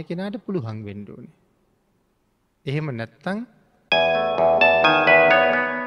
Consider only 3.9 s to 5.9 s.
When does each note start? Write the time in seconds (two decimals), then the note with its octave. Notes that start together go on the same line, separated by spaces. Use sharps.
3.92 E2 G#5
4.15 A3
4.38 E2
4.61 E2 A5
4.84 D#3 G#5
5.07 E2 B4
5.30 B3 C#5
5.53 B3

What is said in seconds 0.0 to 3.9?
කෙනාට පුළුහං වෙන්ඩෝනේ. එහෙම නැත්තං